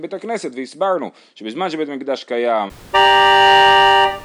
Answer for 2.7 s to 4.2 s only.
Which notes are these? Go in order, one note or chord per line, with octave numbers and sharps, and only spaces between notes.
G4 D5 A#5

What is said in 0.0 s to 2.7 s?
לבית הכנסת, והסברנו שבזמן שבית המקדש קיים,